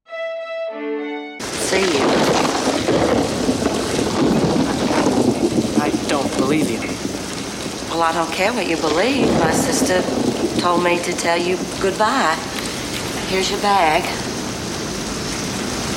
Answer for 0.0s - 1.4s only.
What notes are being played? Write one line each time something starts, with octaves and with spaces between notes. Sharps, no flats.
E5
E5
A3 D4 A4
F#5